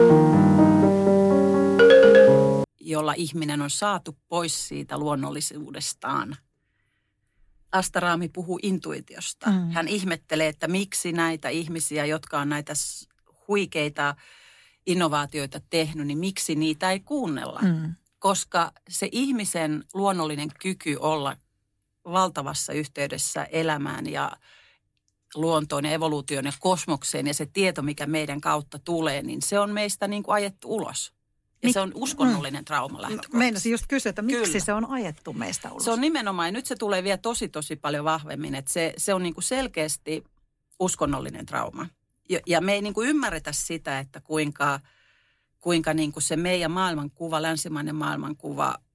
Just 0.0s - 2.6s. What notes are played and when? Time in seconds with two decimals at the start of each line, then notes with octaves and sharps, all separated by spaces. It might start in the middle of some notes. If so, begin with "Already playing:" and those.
Already playing: F3 A#3 A#4
0.10 D#3
0.33 G2
0.58 D#4
0.83 G3
1.06 G3
1.30 C#4
1.54 C#4
1.79 C#4 A#4
1.90 C5
2.03 G#3 A#4
2.15 C5
2.27 C#3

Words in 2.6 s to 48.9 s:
jolla ihminen on saatu pois siitä luonnollisuudestaan. Astaraami puhuu intuitiosta. Mm. Hän ihmettelee, että miksi näitä ihmisiä, jotka on näitä huikeita innovaatioita tehnyt, niin miksi niitä ei kuunnella. Mm. Koska se ihmisen luonnollinen kyky olla valtavassa yhteydessä elämään ja luontoon ja evoluutioon ja kosmokseen ja se tieto, mikä meidän kautta tulee, niin se on meistä niin kuin ajettu ulos. Ja se on uskonnollinen mm. trauma lähtökohtaisesti. Meinasin just kysyä, että miksi Kyllä. se on ajettu meistä ulos? Se on nimenomaan, ja nyt se tulee vielä tosi tosi paljon vahvemmin, että se, se on niin kuin selkeästi uskonnollinen trauma. Ja, ja me ei niin kuin ymmärretä sitä, että kuinka, kuinka niin kuin se meidän maailmankuva, länsimainen maailmankuva